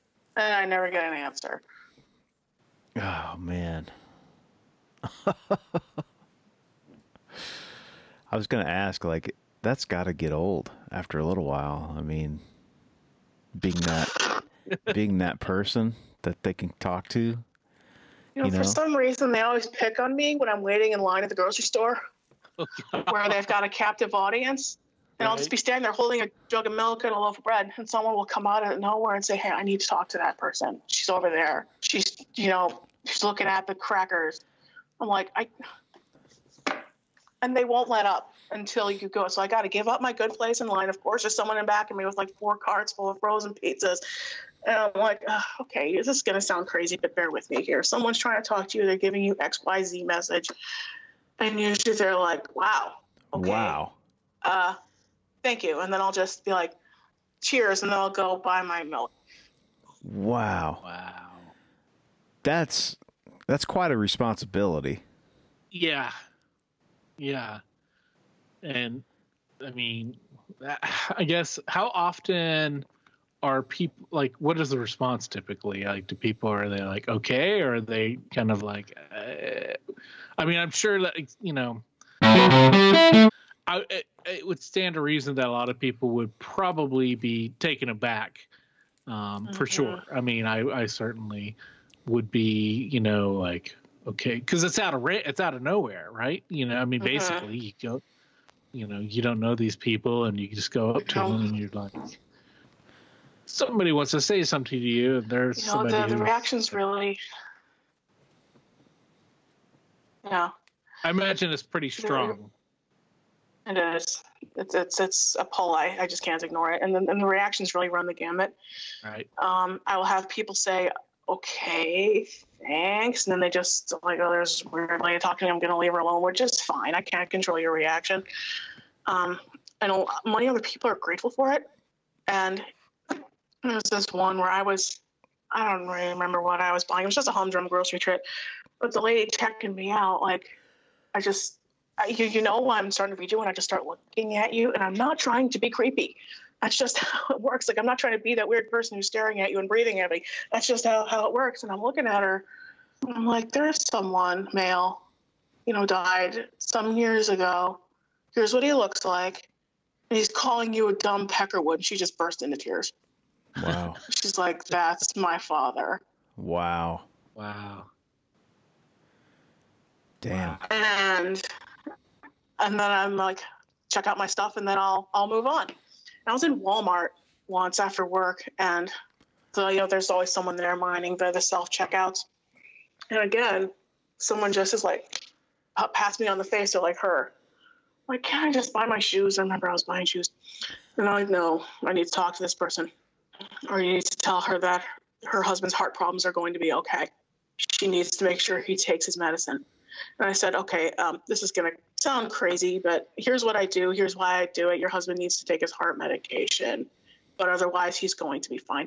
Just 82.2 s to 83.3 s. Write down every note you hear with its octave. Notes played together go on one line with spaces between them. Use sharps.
A2
F#3 B4
C3
G3
E4
A3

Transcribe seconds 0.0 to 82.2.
And I never get an answer. Oh man. I was gonna ask, like, that's got to get old after a little while. I mean, being that being that person that they can talk to. You know, You know? for some reason, they always pick on me when I'm waiting in line at the grocery store where they've got a captive audience. And I'll just be standing there holding a jug of milk and a loaf of bread, and someone will come out of nowhere and say, Hey, I need to talk to that person. She's over there. She's, you know, she's looking at the crackers. I'm like, I. And they won't let up until you go. So I got to give up my good place in line. Of course, there's someone in back of me with like four carts full of frozen pizzas. And I'm like, "Ugh, okay, this is going to sound crazy, but bear with me here. Someone's trying to talk to you. They're giving you XYZ message. And usually they're like, wow. Okay. Wow. Uh, thank you. And then I'll just be like, cheers. And then I'll go buy my milk. Wow. wow. That's that's quite a responsibility. Yeah. Yeah. And I mean, I guess how often are people like? What is the response typically? Like, do people are they like okay, or are they kind of like? Uh, I mean, I'm sure that you know,